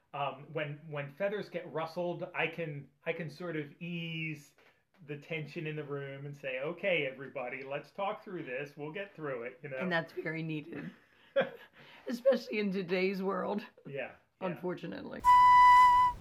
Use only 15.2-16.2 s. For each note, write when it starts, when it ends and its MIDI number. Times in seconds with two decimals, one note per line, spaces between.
15.25 16.08 83